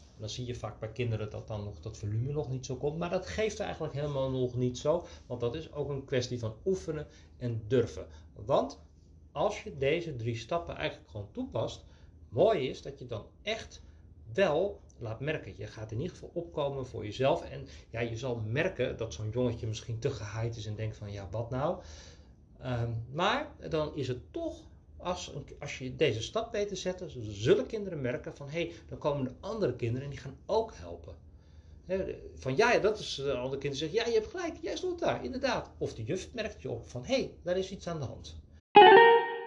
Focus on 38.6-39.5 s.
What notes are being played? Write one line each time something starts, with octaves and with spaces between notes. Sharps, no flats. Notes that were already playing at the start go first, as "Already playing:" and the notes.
G#4
F#4
A4
G4
A#4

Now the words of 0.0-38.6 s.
Dan zie je vaak bij kinderen dat dan nog dat volume nog niet zo komt. Maar dat geeft eigenlijk helemaal nog niet zo. Want dat is ook een kwestie van oefenen en durven. Want als je deze drie stappen eigenlijk gewoon toepast, mooi is dat je dan echt wel laat merken. Je gaat in ieder geval opkomen voor jezelf. En ja, je zal merken dat zo'n jongetje misschien te gehaaid is en denkt van ja, wat nou? Um, maar dan is het toch als, als je deze stap weet te zetten, zullen kinderen merken van hé, hey, dan komen er andere kinderen en die gaan ook helpen. van ja, dat is de andere kinderen zeggen, ja, je hebt gelijk, jij stond daar, inderdaad. Of de juf merkt je op van hé, hey, daar is iets aan de hand.